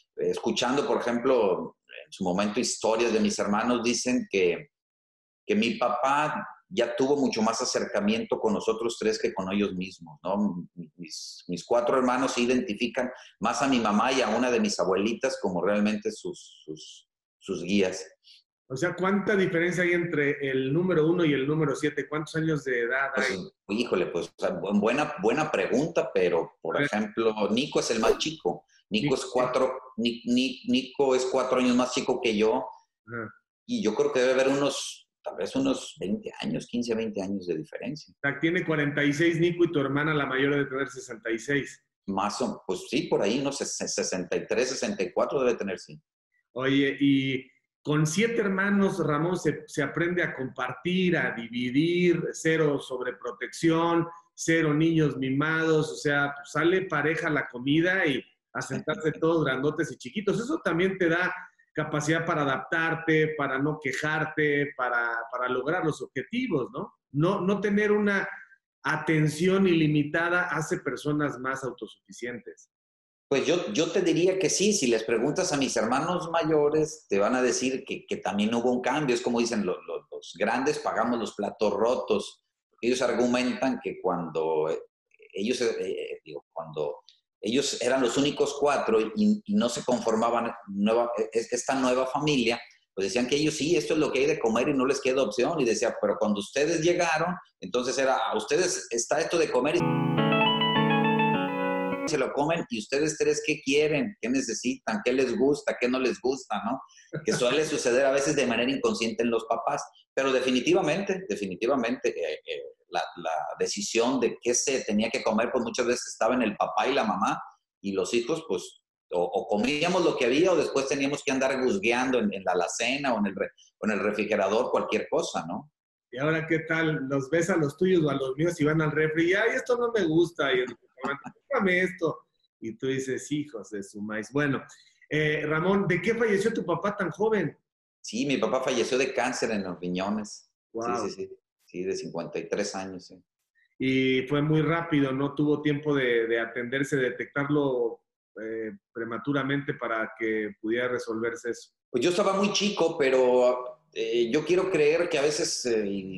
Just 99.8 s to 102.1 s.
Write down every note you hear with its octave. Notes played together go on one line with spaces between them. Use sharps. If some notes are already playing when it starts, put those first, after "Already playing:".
Already playing: C#3 E3 B3 A5
D#3 A3 C#4
E5
A5
B5
B5
D#3 A3 C#4 A5
G#5
A5
A5
F#3 C#4
B4
C#4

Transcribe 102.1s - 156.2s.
se lo comen, y ustedes tres, ¿qué quieren? ¿Qué necesitan? ¿Qué les gusta? ¿Qué no les gusta? ¿No? Que suele suceder a veces de manera inconsciente en los papás. Pero definitivamente, definitivamente, eh, eh, la, la decisión de qué se tenía que comer, pues muchas veces estaba en el papá y la mamá, y los hijos, pues o, comíamos lo que había o después teníamos que andar guzgueando en, la alacena o en, el en el refrigerador cualquier cosa, ¿no? Y ahora, ¿qué tal? ¿Los ves a los tuyos o a los míos y van al refri y, ay, esto no me gusta, y esto. Y tú dices, hijos de su maíz. Bueno, eh, Ramón, ¿de qué falleció tu papá tan joven? Sí, mi papá falleció de cáncer en los riñones. Sí, sí, sí. Sí, de 53 años, sí. Y fue muy rápido, no tuvo tiempo de, de atenderse, de detectarlo eh, prematuramente para que pudiera resolverse eso? Pues yo estaba muy chico, pero eh, yo quiero creer que a veces, eh, y